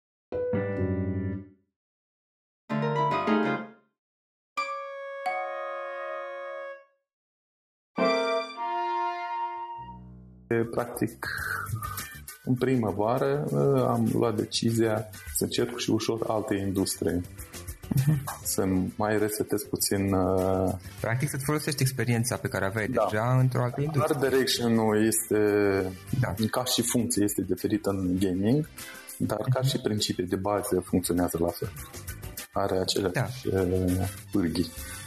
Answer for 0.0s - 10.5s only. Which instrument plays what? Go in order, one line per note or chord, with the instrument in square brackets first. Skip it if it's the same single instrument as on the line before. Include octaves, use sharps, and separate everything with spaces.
[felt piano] B4
[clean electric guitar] G#2 G3 D4
[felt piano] F#2
[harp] D3 F3 A3
A#4
E4 B5
G2 F3 E4 F#5 D#6
A3 D#4 G#4 F5 G5
C#3 G3 F4 C5
[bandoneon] C#5 [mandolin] D6
[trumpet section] F4 D#5 [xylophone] F#5
[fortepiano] A3 C4 C5 [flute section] A#4 E5 [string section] D6
[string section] F4 [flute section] A#5
[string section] B1